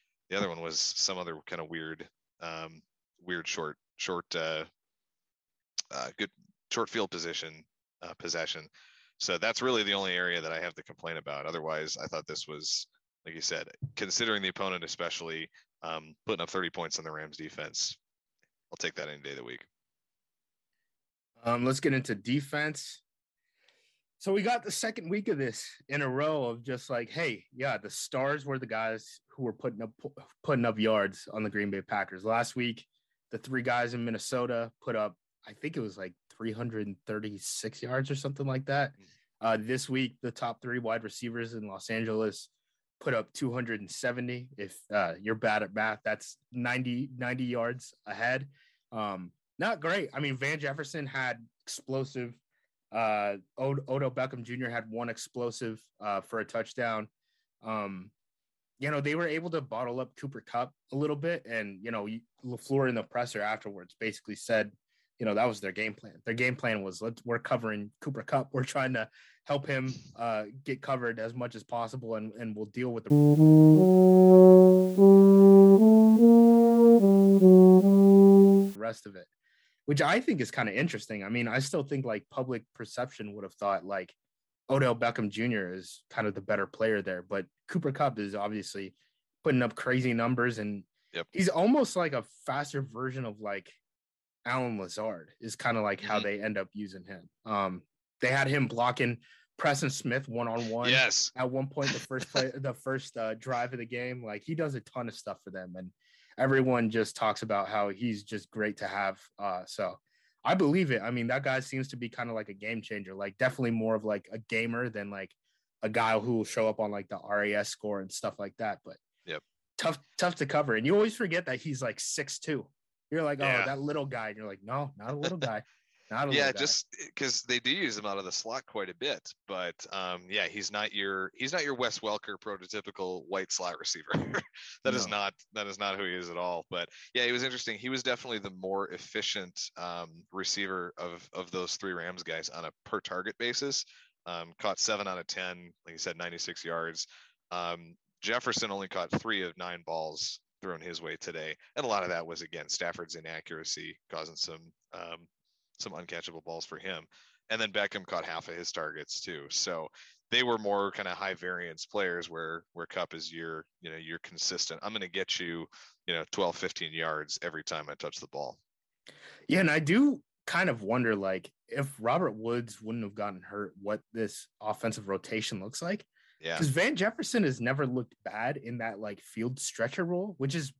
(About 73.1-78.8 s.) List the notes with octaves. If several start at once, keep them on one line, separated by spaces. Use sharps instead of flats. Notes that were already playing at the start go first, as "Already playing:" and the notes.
Already playing: D3
D#3
F#3
G3
A3
A#3
G3
F#3
G3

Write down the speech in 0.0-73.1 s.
The other one was some other kind of weird, um, weird short, short, uh, uh, good short field position uh, possession. So that's really the only area that I have to complain about. Otherwise, I thought this was, like you said, considering the opponent, especially um, putting up 30 points on the Rams defense. I'll take that any day of the week. Um, let's get into defense. So we got the second week of this in a row of just like, hey, yeah, the stars were the guys who were putting up putting up yards on the Green Bay Packers. Last week, the three guys in Minnesota put up, I think it was like 336 yards or something like that. Uh, this week, the top three wide receivers in Los Angeles put up 270. If uh, you're bad at math, that's 90 90 yards ahead. Um, not great. I mean, Van Jefferson had explosive uh, Odell Beckham Jr. had one explosive uh, for a touchdown. Um, you know, they were able to bottle up Cooper Kupp a little bit. And, you know, LaFleur in the presser afterwards basically said, you know, that was their game plan. Their game plan was let's we're covering Cooper Kupp We're trying to help him uh, get covered as much as possible and, and we'll deal with the